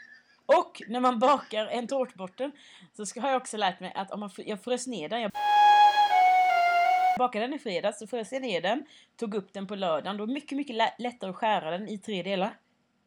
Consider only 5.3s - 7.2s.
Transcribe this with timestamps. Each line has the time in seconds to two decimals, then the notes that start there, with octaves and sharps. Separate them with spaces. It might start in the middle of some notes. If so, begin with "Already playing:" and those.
5.40 G#5
6.13 F#5
6.50 F5
6.85 F#5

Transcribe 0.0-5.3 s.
Och när man bakar en tårtbotten så ska, har jag också lärt mig att om man, jag frös ner den, jag